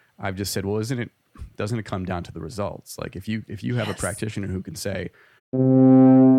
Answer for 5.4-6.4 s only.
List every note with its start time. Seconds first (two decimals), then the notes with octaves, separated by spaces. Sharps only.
5.53 C3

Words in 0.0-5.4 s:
I've just said, well, isn't it, doesn't it come down to the results? Like if you, if you have yes. a practitioner who can say,